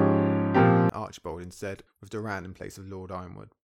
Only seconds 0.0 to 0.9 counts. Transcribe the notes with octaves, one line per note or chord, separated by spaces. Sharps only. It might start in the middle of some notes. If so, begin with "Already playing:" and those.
Already playing: G#2 F3 G#3 C#4 G4
A#2 F3 C4 G4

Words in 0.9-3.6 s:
Archibald instead, with Doran in place of Lord Ironwood.